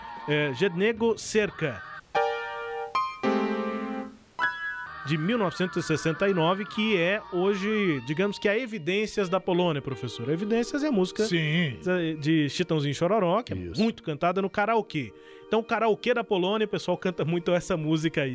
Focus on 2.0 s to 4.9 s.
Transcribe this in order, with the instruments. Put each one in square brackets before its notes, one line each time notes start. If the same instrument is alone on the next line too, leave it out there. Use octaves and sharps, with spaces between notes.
[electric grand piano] A#4 D5 G5 G#5
C6 D#6 D7
G#3 A3 C4 G4
B5 E6 F#6 G#6